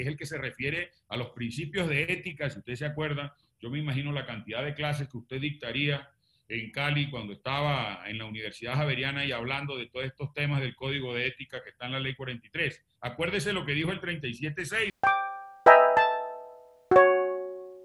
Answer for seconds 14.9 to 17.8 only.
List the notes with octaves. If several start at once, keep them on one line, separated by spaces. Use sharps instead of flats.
G5 D6
B4 D#5 E5 G5 G#5 A#5
A5
F#4 C#5